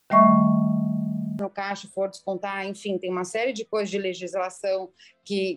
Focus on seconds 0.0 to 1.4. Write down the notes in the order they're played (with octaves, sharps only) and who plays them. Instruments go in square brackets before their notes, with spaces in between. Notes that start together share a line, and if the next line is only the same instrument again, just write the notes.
[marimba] D#3 G3 A3 E5 C#6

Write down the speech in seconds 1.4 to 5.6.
no caixa, for descontar, enfim, tem uma série de coisas de legislação que,